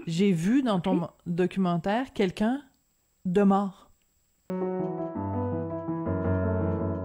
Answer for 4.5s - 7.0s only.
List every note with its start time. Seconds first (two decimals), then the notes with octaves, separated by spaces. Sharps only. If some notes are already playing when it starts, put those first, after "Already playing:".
Already playing: F#3
4.61 F#4
4.79 E3
4.98 E4
5.15 G2
5.33 B3
5.52 E3
5.70 E4
5.88 E3
6.06 F#2
6.24 F#2
6.43 A3
6.61 E3
6.79 F#2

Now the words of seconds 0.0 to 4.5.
J'ai vu dans ton documentaire quelqu'un de mort.